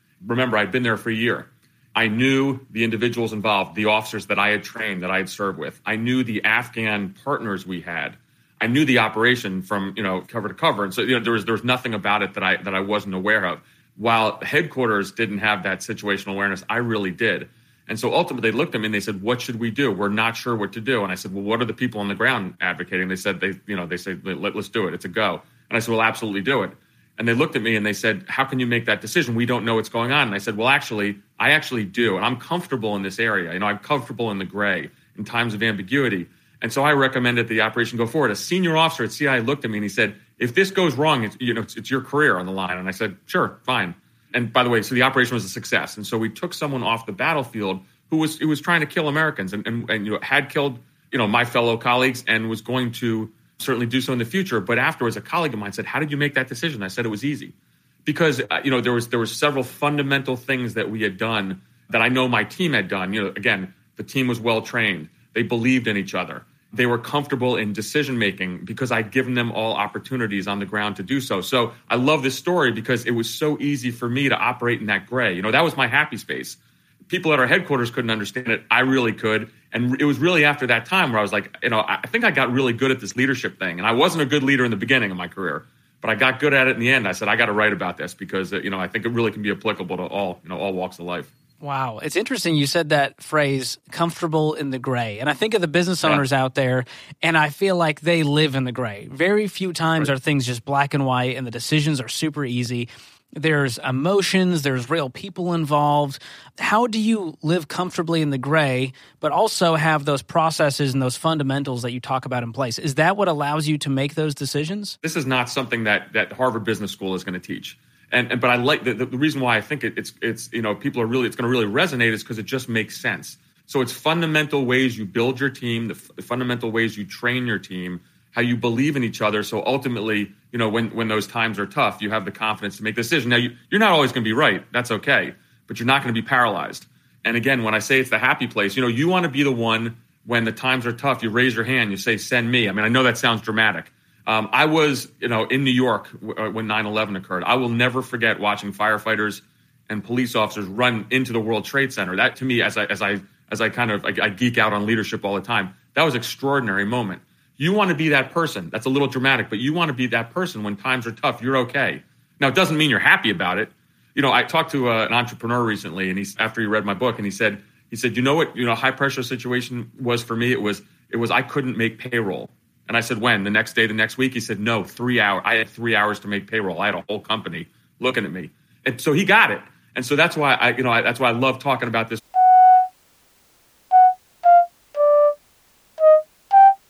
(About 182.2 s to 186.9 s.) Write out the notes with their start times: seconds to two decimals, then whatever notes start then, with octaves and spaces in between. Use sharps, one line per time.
182.36 F#5
183.93 F#5
184.45 F5
184.97 D5
186.01 D#5
186.53 G5